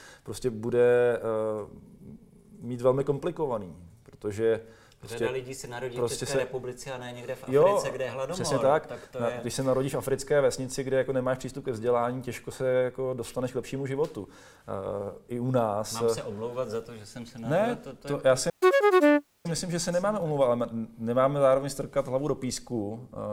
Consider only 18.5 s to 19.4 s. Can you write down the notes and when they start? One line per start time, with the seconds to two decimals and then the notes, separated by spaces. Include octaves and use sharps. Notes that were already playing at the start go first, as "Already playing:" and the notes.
18.62 F#4
18.72 C#5
18.82 G#4
18.91 F#4
19.01 D4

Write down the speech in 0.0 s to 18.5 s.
prostě bude uh, mít velmi komplikovaný, protože Prostě, Řada lidí se narodí prostě v České se, republice a ne někde v Africe, jo, kde je hladomor. Přesně tak. tak to na, je... Když se narodíš v africké vesnici, kde jako nemáš přístup ke vzdělání, těžko se jako dostaneš k lepšímu životu. Uh, I u nás. Mám se omlouvat za to, že jsem se narodil? Ne, to, to, to já prostě...